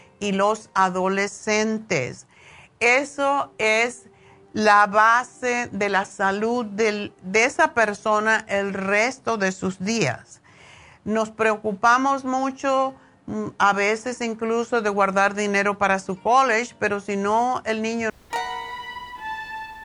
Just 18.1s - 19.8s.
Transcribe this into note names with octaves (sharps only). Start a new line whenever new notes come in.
A#4 F#5 B5
A5